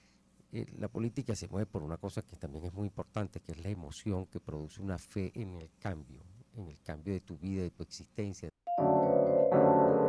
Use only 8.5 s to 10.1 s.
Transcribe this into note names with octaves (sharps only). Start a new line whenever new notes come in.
F5
F#1 F2 D3 F#3 A3 D5 E5
C5
B4 C#5
C5 D5
F#1 F2 D3 F#3 A3 G4 A4
G#4 A#4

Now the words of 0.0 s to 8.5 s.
eh, la política se mueve por una cosa que también es muy importante, que es la emoción que produce una fe en el cambio, en el cambio de tu vida, de tu existencia.